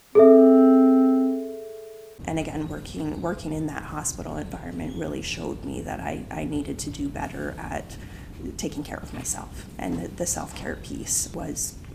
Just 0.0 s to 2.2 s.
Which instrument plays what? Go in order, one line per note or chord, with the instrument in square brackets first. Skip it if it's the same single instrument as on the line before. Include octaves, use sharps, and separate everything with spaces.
[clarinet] C4 [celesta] G#4 A4 E5